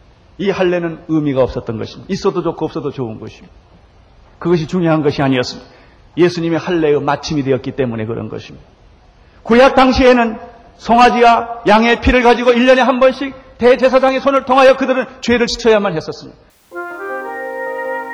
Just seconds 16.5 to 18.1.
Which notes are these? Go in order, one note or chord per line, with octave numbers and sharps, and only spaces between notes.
F4 C5
D#4
G4
C4
A#4
C4
C5
D#4
C4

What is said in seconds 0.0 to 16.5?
이 할례는 의미가 없었던 것입니다. 있어도 좋고 없어도 좋은 것입니다. 그것이 중요한 것이 아니었습니다. 예수님이 할례의 마침이 되었기 때문에 그런 것입니다. 구약 당시에는 송아지와 양의 피를 가지고 1년에 한 번씩 대제사장의 손을 통하여 그들은 죄를 지쳐야만 했었습니다.